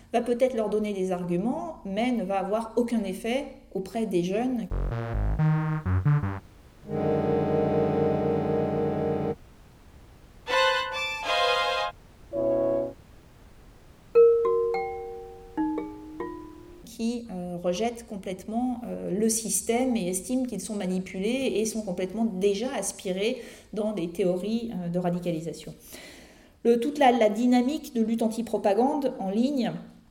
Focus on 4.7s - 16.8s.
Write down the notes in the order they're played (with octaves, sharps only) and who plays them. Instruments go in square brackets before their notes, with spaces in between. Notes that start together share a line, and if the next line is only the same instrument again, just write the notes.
[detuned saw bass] F#1
A#2
G#1
D#3
F#2
D3
G2
[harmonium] F#2 D3 D#3 G#3
[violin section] B4 C5 A5 F#6
A5 D6
B4 C5 D#5 F5 G#5
[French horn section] B2 C#4 E4 C#5
[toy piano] A#4
F#4
G5
D#4
G#4
F4